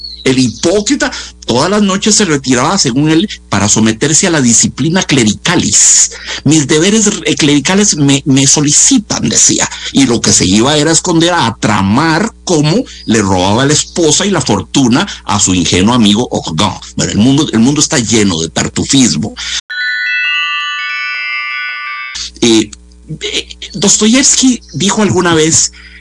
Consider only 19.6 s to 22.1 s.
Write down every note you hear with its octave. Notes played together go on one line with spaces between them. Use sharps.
F#6 A6
B6
F#6 A#6
F#6 E7
D6 F7
F#7
D6 G7
F#6 F#7
F#6 C#7
D7
F#6 C#7
D6 C7
D6 C#7
F#6 C#7
D6 D7
G6 C#7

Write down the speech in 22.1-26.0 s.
Eh, eh, Dostoyevsky dijo alguna vez,